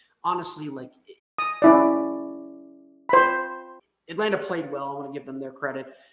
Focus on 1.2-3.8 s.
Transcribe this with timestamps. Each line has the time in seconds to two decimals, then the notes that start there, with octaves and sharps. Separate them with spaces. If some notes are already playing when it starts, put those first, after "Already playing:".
1.38 D#6
1.62 C#4 E4 D5
3.09 C5 B5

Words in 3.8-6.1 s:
Atlanta played well. I want to give them their credit.